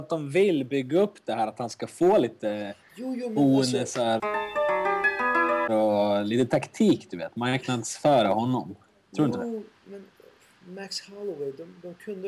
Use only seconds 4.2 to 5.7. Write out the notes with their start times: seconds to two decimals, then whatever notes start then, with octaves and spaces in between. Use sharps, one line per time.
4.22 G#3
4.34 A5
4.55 D5
4.69 F#3
4.85 G4
5.04 G#5
5.19 B3
5.35 E4
5.49 D5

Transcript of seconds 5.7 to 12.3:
och lite taktik, du vet. Marknadsföra honom. Tror du inte det? Jo, men Max Holloway, de, de kunde